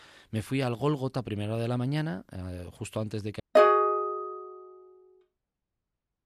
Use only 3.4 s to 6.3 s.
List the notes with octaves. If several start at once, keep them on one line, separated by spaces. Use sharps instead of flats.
F#4 G#4 D#5